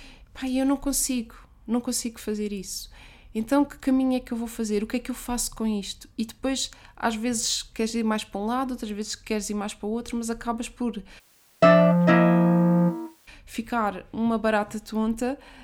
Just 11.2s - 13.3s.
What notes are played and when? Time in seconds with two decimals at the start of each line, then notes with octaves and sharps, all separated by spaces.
11.62 F3 D4 D5 E5
12.07 A#3 E4 D#5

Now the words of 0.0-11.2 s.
Pai, eu não consigo, não consigo fazer isso. Então, que caminho é que eu vou fazer? O que é que eu faço com isto? E depois, às vezes, queres ir mais para um lado, outras vezes queres ir mais para o outro, mas acabas por